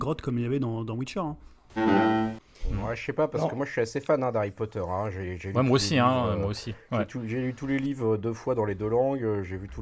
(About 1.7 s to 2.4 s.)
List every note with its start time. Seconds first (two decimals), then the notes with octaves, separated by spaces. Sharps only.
1.76 A2
1.86 G2
1.96 A2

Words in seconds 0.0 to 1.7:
grotte comme il y avait dans, dans Witcher. hein.